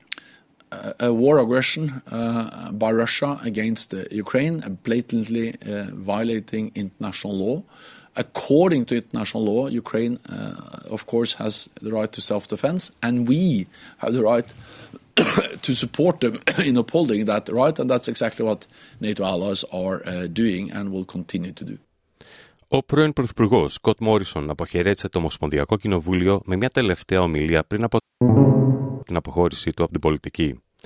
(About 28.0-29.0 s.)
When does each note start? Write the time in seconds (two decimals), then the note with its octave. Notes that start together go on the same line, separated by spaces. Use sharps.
28.21 B2
28.29 A2
28.37 C#3
28.44 C3